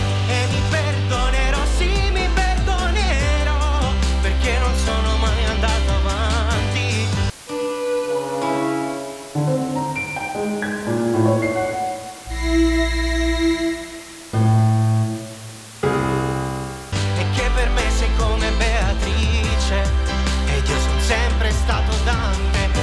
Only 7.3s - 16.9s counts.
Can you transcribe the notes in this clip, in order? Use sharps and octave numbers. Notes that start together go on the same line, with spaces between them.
D4 B4
C#3
C#4 E4
D3
C4
A#5
D7
G5
G#3
G#6
A#2
A2
C#5
C7
F#5
A#1 E4 A#6 C7
A2
C2 G#4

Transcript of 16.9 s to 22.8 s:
e che per me sei come Beatrice ed io sono sempre stato Dante.